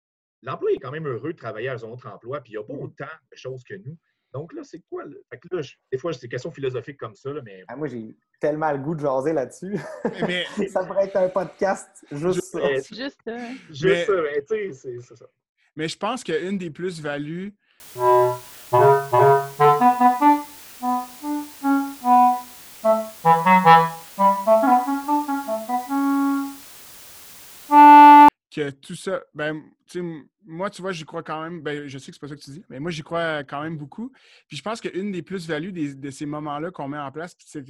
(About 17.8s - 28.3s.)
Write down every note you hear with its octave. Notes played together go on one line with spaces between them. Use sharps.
B2
B2
C#3
B2
C#3
D3
B3
B3
D4
B3
D4
C#4
B3
A3
E3
F#3
E3
G3
A3
C#4
B3
C#4
D4
C#4
A3
B3
C#4
D4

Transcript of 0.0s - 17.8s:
L'emploi est quand même heureux de travailler à un autre emploi, puis il n'y a pas autant de choses que nous. Donc là, c'est quoi? Fait que là, des fois, c'est des questions philosophiques comme ça, mais. Ah, moi, j'ai tellement le goût de jaser là-dessus. Mais... ça pourrait être un podcast juste ça. Juste ça. Juste ça, mais tu sais, c'est ça. Mais je pense qu'une des plus-values